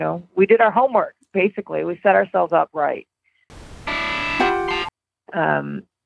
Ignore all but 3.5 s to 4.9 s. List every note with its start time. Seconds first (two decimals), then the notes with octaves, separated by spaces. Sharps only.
3.87 D4 E4
4.39 F4 G4 F#5
4.69 A5 C6